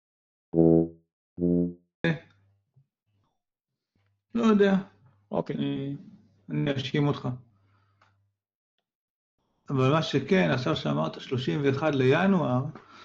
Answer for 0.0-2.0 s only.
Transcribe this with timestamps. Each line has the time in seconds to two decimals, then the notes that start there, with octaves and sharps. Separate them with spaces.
0.54 E2
1.38 F2